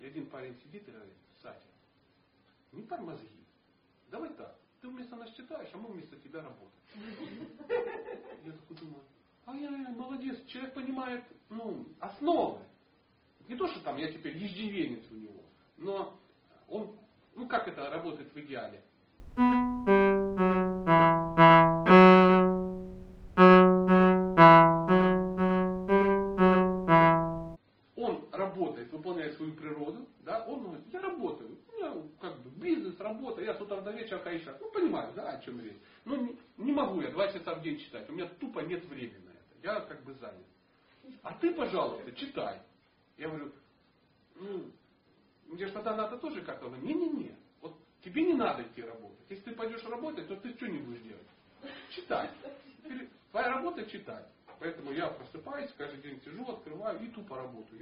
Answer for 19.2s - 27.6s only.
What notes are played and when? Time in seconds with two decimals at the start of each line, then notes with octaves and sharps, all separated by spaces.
19.38 B3
19.87 G3
20.38 F#3
20.88 E3
21.38 E3
21.87 F#3
23.38 F#3
23.88 F#3
24.38 E3
24.88 F#3
25.38 F#3
25.89 G3
26.39 F#3
26.88 E3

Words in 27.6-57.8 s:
он работает, выполняет свою природу, да, он говорит, я работаю, у меня как бы бизнес, работа, я с утра до вечера кайша. Ну, понимаю, да, о чем речь. Но не, не могу я два часа в день читать, у меня тупо нет времени на это, я как бы занят. А ты, пожалуйста, читай. Я говорю, ну, мне же тогда надо тоже как-то, не-не-не, тебе не надо идти работать. Если ты пойдешь работать, то ты что не будешь делать? Читай. Твоя работа читать. Поэтому я просыпаюсь, каждый день сижу, открываю и тупо работаю.